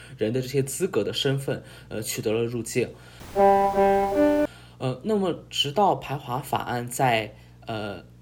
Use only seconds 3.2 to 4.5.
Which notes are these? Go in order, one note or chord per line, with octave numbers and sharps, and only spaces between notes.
G3
G3
D4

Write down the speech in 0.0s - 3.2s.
人的这些资格的身份，呃，取得了入境。